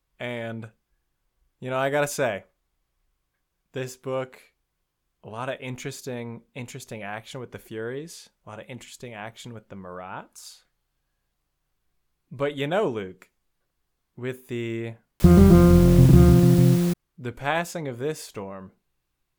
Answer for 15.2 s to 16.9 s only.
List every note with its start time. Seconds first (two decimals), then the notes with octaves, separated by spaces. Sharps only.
15.24 E2 F3
15.37 F1 G3
15.50 E2 F3
15.68 F1
15.83 C3
15.98 C3
16.09 E3
16.13 D2 F3
16.28 C3
16.43 C3
16.58 C3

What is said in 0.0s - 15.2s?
And, you know, I gotta say, this book, a lot of interesting, interesting action with the Furies, a lot of interesting action with the Marats. But you know, Luke, with the